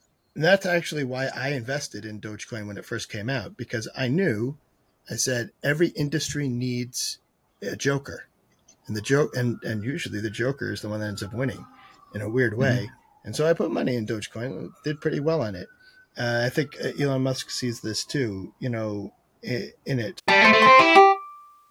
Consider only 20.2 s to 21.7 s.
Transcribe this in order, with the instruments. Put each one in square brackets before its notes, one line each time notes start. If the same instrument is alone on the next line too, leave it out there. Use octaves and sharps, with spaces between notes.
[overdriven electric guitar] G3 [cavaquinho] A5
[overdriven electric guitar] A3
[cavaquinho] C5
[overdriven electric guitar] A3
[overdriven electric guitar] C4 [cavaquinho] C6
[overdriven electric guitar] E4 [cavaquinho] G4
[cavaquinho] G4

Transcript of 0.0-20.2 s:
And that's actually why I invested in Dogecoin when it first came out because I knew, I said every industry needs a joker, and the joke, and and usually the joker is the one that ends up winning, in a weird way. Mm-hmm. And so I put money in Dogecoin, did pretty well on it. Uh, I think uh, Elon Musk sees this too, you know, in, it.